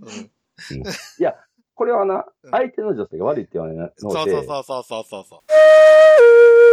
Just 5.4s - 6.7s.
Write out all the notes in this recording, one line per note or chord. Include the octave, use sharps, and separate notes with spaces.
D#5
A#4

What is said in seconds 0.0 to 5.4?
いや、これはなうん、相手の女性が悪いって言われないそうので、そうそうそうそうそうそう。